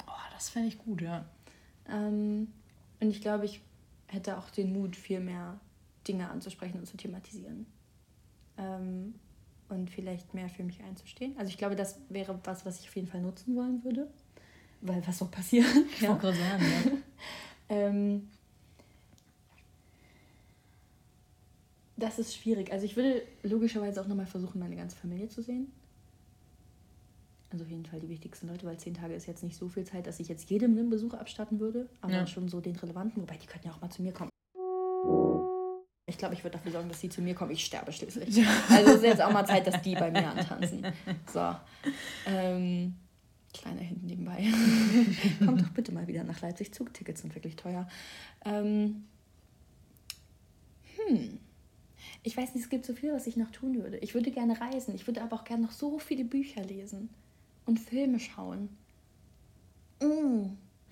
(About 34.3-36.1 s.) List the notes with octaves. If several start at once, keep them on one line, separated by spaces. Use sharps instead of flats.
F#4
E2 D#3 F#3